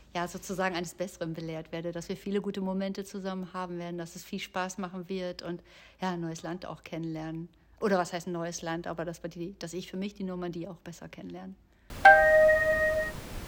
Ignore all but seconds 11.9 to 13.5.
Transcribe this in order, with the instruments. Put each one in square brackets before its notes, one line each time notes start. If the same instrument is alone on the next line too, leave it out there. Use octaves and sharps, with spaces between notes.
[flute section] D#5 [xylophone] G5 G6